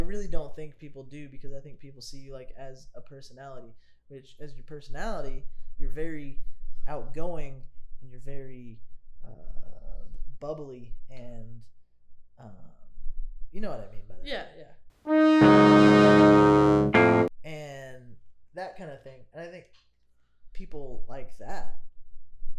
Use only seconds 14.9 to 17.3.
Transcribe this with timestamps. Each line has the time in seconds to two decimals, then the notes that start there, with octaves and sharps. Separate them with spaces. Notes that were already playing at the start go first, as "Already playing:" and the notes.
15.08 D#4
15.41 C#2 G#2 F#3
16.94 F2 A2 A#3